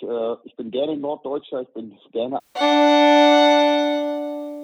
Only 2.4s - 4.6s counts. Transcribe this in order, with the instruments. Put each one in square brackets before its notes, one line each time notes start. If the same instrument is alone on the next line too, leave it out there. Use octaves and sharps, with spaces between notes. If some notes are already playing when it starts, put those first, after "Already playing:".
[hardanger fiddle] D4 F#5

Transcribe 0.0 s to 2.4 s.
äh, ich bin gerne Norddeutscher, ich bin gerne